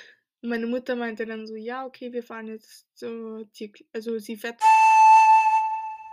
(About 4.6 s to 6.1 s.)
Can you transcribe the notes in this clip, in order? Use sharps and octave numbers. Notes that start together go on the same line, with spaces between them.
A5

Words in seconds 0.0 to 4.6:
meine Mutter meinte dann so: „Ja, okay, wir fahren jetzt zur Tierkl“ also, sie fährt